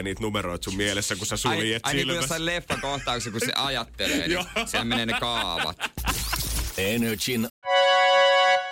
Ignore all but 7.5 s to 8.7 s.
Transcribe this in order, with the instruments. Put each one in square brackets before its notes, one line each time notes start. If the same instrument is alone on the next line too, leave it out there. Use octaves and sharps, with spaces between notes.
[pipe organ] C#5 F#5 B5